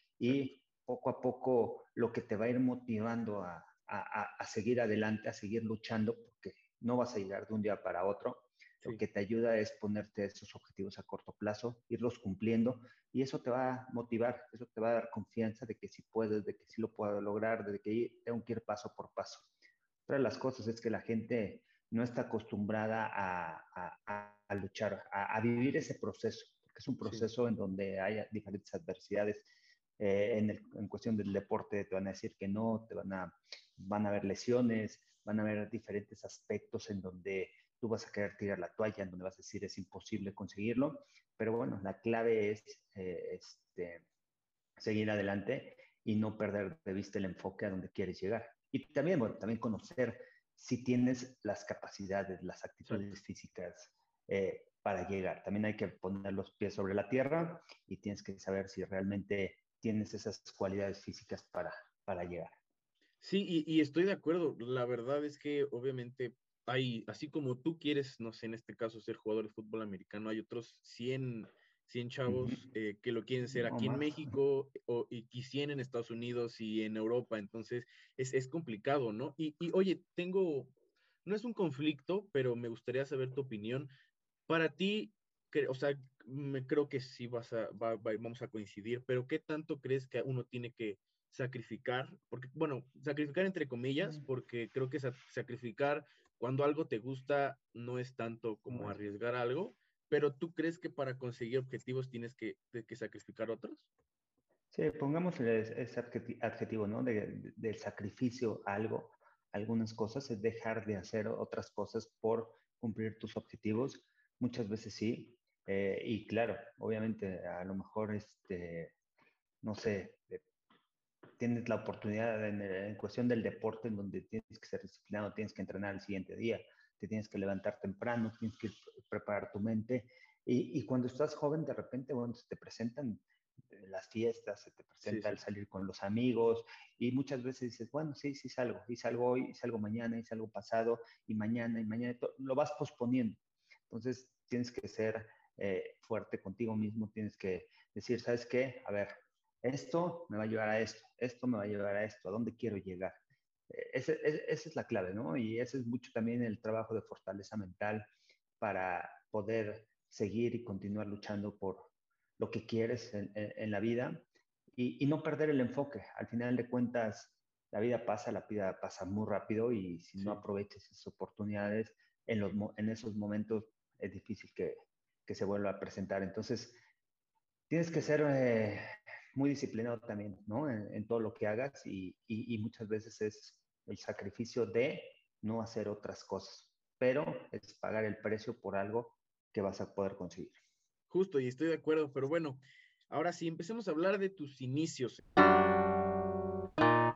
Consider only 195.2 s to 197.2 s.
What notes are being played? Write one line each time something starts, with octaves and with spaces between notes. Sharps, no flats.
F#2 G3 D4 F#4
A#2 D#4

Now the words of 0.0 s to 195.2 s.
Y poco a poco lo que te va a ir motivando a, a, a seguir adelante, a seguir luchando, porque no vas a llegar de un día para otro, lo que te ayuda es ponerte esos objetivos a corto plazo, irlos cumpliendo y eso te va a motivar, eso te va a dar confianza de que sí puedes, de que sí lo puedo lograr, de que tengo que ir paso por paso. Otra de las cosas es que la gente no está acostumbrada a, luchar, a, vivir ese proceso, porque es un proceso en donde hay diferentes adversidades. Eh, en, en, cuestión del deporte te van a decir que no, te van a, van a haber lesiones, van a haber diferentes aspectos en donde tú vas a querer tirar la toalla, en donde vas a decir es imposible conseguirlo, pero bueno, la clave es eh, este, seguir adelante y no perder de vista el enfoque a donde quieres llegar. Y también, bueno, también conocer si tienes las capacidades, las actitudes físicas eh, para llegar. También hay que poner los pies sobre la tierra y tienes que saber si realmente tienes esas cualidades físicas para, para llegar. Sí, y, y, estoy de acuerdo. La verdad es que obviamente hay, así como tú quieres, no sé, en este caso ser jugador de fútbol americano, hay otros 100, 100 chavos eh, que lo quieren ser aquí en México o, y, 100 en Estados Unidos y en Europa, entonces es, es complicado, ¿no? Y, y, oye, tengo, no es un conflicto, pero me gustaría saber tu opinión. Para ti, o sea, me creo que sí vas a, vamos a coincidir, pero ¿qué tanto crees que uno tiene que sacrificar? Porque, bueno, sacrificar entre comillas, porque creo que sacrificar cuando algo te gusta no es tanto como arriesgar algo, pero ¿tú crees que para conseguir objetivos tienes que, sacrificar otros? Sí, pongamos ese adjetivo, ¿no? De, del sacrificio a algo, algunas cosas, es dejar de hacer otras cosas por cumplir tus objetivos. Muchas veces sí. Eh, y claro, obviamente, a lo mejor, este, no sé, tienes la oportunidad en, en, cuestión del deporte en donde tienes que ser disciplinado, tienes que entrenar el siguiente día, te tienes que levantar temprano, tienes que preparar tu mente. Y, y cuando estás joven, de repente, bueno, se te presentan las fiestas, se te presenta el salir con los amigos y muchas veces dices, bueno, sí, sí salgo, y salgo hoy, y salgo mañana, y salgo pasado, y mañana, y mañana, lo vas posponiendo. Entonces tienes que ser eh, fuerte contigo mismo, tienes que decir, ¿sabes qué? A ver, esto me va a llevar a esto, esto me va a llevar a esto, ¿a dónde quiero llegar? Eh, esa es la clave, ¿no? Y ese es mucho también el trabajo de fortaleza mental para poder seguir y continuar luchando por, lo que quieres en, la vida y, no perder el enfoque. Al final de cuentas, la vida pasa, la vida pasa muy rápido y si no aprovechas esas oportunidades en, los, en esos momentos es difícil que, que se vuelva a presentar. Entonces, tienes que ser eh, muy disciplinado también, ¿no? En, todo lo que hagas y, y, y, muchas veces es el sacrificio de no hacer otras cosas, pero es pagar el precio por algo que vas a poder conseguir. Justo, y estoy de acuerdo, pero bueno, ahora sí, empecemos a hablar de tus inicios.